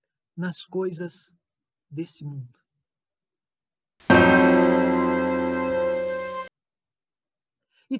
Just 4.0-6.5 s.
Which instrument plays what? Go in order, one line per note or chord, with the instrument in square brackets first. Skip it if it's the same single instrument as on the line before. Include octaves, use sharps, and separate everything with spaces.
[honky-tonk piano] F2 G6 [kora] F#3 D#4 [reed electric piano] C4 [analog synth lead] C5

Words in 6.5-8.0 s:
E